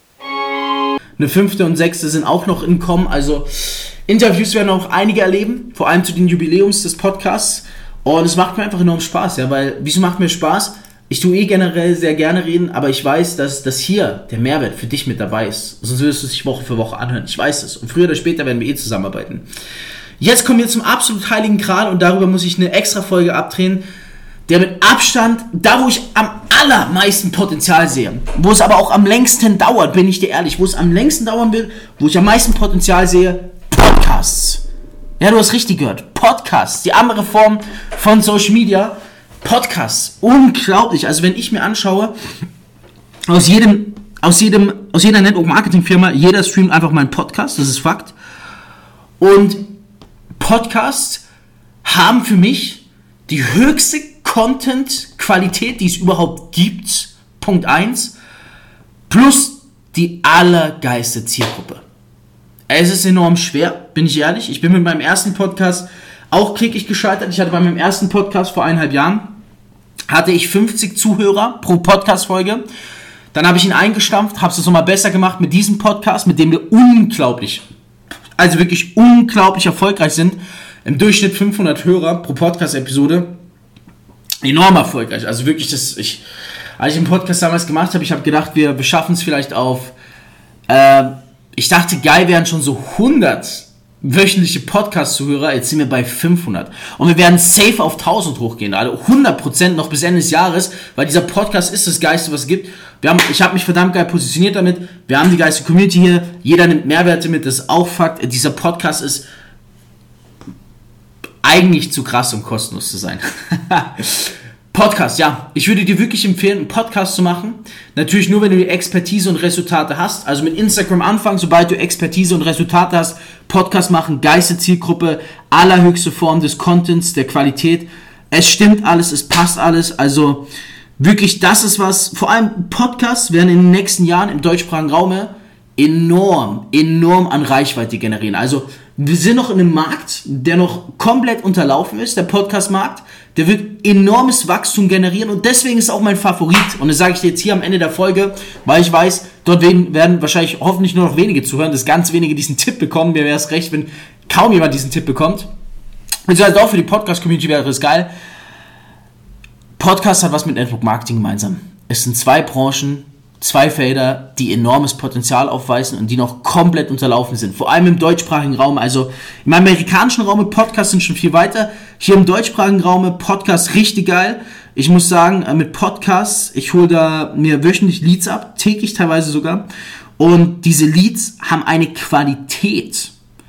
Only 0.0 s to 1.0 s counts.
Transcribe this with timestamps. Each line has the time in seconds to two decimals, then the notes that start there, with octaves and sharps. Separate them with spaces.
0.23 C#4 G#4 C#6
0.55 C6